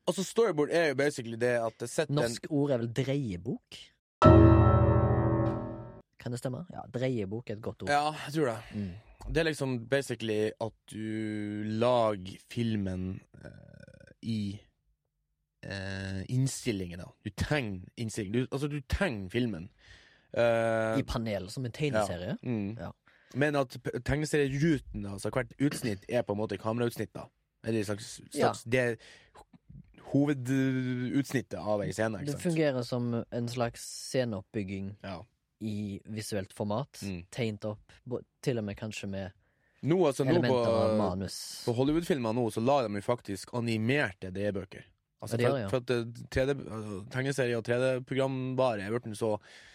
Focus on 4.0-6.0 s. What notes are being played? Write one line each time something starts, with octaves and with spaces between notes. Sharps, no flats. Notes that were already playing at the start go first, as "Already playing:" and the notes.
E1 A1 E2 D#5 E6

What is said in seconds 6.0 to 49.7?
Kan det stemme? Ja, dreiebok er et godt ord. Ja, jeg tror det. Mm. Det er liksom basically at du lager filmen uh, i uh, innstillingen, da. Du tegner innstillingen. Du, altså, du tegner filmen. Uh, I panel, som en tegneserie. Ja. Mm. Ja. Men at tegneserieruten, altså hvert utsnitt, er på en måte kamerautsnitt, da. Eller et slags, Ja. Det hovedutsnittet av ei scene, ikke Det sant. fungerer som en slags sceneoppbygging Ja. i visuelt format. Mm. Tegnet opp, til og med kanskje med Nå, altså, nå på, på Hollywood-filmer nå, så la de jo faktisk animerte DE-bøker. Altså, for, for at eh, 3D, altså, tegneserie og 3D-programvare er blitt så